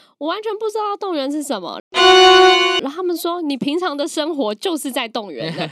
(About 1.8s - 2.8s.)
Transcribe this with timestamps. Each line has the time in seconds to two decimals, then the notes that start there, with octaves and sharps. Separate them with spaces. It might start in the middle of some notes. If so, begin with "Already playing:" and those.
1.95 F4 F#4 F#5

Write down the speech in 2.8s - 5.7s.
然后他们说，你平常的生活就是在动员的。